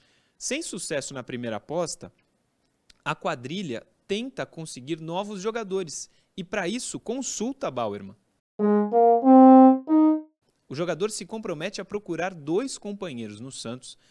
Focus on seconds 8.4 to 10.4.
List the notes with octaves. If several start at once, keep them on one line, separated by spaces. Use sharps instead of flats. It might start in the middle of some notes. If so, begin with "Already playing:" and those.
G#3
A#3
C4
D#4